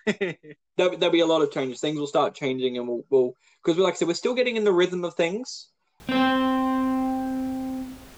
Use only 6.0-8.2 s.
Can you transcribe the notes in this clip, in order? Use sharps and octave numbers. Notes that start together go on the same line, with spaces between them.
C4 C5